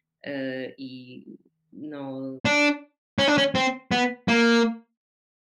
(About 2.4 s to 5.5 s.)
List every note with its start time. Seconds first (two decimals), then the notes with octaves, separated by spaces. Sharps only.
2.45 D4
3.19 C#4
3.28 D4
3.38 C#4
3.55 C4
3.92 B3
4.28 A#3